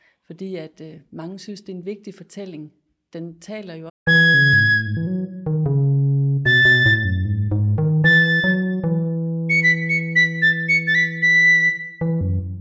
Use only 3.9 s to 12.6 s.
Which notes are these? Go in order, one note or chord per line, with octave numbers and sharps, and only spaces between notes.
E3 G#6
C#3
G#2
A2
G#2
E3
F#3
D#3
C#3
B2 A6
B2
A2
F#2
G#2
G#2
D#3
E3 A6
F#3
E3
C#7
B6
C#7
B6
A6
C#7
A6
B6
B6
E3
F#2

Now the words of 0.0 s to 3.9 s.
fordi at øh, mange synes, det er en vigtig fortælling. Den taler jo